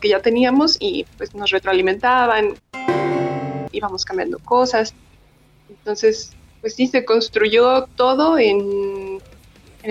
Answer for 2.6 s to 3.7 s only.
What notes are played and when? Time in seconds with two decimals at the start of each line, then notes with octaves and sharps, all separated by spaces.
2.73 C4 F5
2.88 D3 F#3 G3 F4 A#4
3.12 F#2 C#3 A3